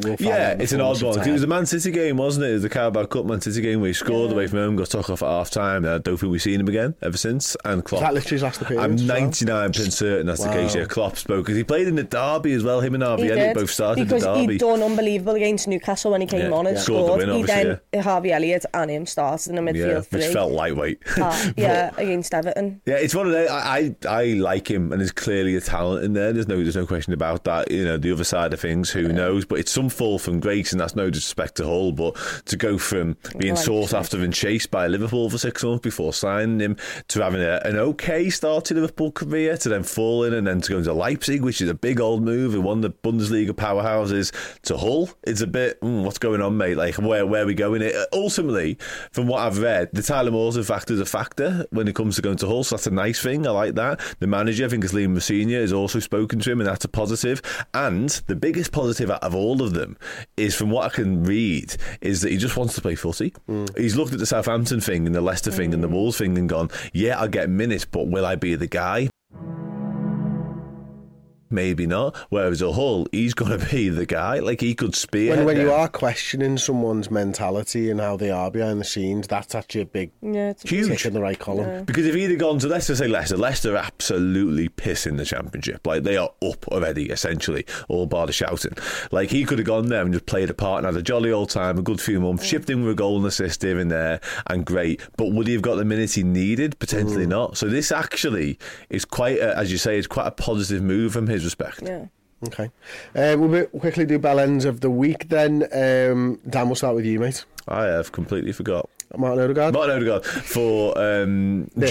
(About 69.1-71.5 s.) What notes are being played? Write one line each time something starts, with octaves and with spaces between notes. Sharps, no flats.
C#2 E3 G#3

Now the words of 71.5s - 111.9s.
Maybe not. Whereas a Hull, he's going to be the guy. Like he could spear. When, when you are questioning someone's mentality and how they are behind the scenes, that's actually a big Yeah, it's Huge. tick in the right column. Because if he'd have gone to Leicester, say Leicester, Leicester are absolutely pissing the championship. Like they are up already, essentially, all bar the shouting. Like he could have gone there and just played a part and had a jolly old time, a good few months, shipped in with a goal and assist here and there, and great. But would he have got the minutes he needed? Potentially not. So this actually is quite, a, as you say, it's quite a positive move from his respect. yeah. Okay. Um, we'll be- quickly do bell ends of the week then. Um, Dan, we'll start with you, mate. I have completely forgot. Martin Odegaard. Martin Odegaard for um, This.